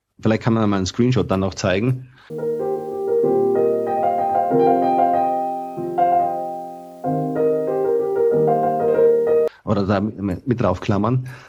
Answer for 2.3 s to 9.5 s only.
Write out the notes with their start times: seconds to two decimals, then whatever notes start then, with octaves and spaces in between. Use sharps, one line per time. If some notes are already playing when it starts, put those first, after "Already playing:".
Already playing: D#3 A#3
2.38 A#4
2.59 G4 C5
2.76 G4
2.91 G4
3.07 A#4
3.23 A#2 G3 C4 G4 C5
3.55 A#4 D#5
3.86 D#5 G5
3.97 D#5
4.03 C5 F5
4.18 D#5 G5
4.29 G5
4.35 C5 F5
4.50 C3 F3 C4 A#4
4.59 G5
4.66 C5 F5
4.82 D#5 G5
4.98 C5 F5
5.13 D#5 G5
5.77 C3 F3 C4
5.98 C5 F5
6.12 F5
6.19 D#5 G5
7.04 C3 D#3 C4 C5 F5
7.35 A#4 D#5
7.67 G4 C5
7.84 A#4
7.99 G4
8.16 A#4
8.31 D#3 G3 A#3 A#4 D#5
8.47 C5 F5
8.63 C5 F5
8.80 A#4 D#5
8.88 C5
8.94 A#4
9.27 A#4 D#5